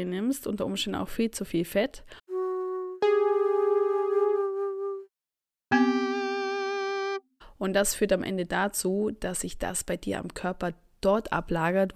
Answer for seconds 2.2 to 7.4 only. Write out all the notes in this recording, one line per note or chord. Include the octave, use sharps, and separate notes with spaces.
F#4
G4 G#4
B3 C4 G4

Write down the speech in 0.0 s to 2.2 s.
nimmst, unter Umständen auch viel zu viel Fett.